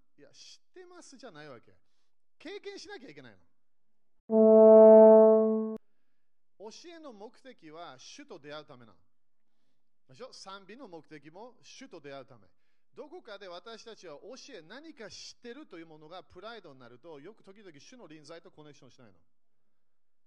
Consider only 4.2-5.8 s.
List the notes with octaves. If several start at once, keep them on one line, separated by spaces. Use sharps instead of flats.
A3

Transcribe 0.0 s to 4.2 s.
いや知ってますじゃないわけ。経験しなきゃいけないの。